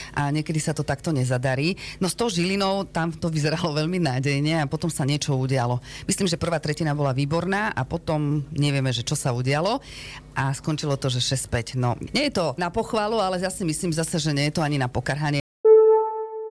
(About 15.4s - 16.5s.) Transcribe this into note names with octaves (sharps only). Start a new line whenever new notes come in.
A4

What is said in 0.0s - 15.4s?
a niekedy sa to takto nezadarí. No s tou Žilinou tam to vyzeralo veľmi nádejne a potom sa niečo udialo. Myslím, že prvá tretina bola výborná a potom nevieme, že čo sa udialo a skončilo to, že 6-5. No, nie je to na pochvalu, ale ja si myslím zase, že nie je to ani na pokarhanie.